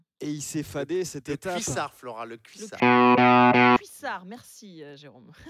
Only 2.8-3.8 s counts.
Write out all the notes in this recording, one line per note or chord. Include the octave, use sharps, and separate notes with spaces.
B2
B2
B2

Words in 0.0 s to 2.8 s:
Et il s'est fadé cette Le étape. cuissard, Flora, le Le cuissard.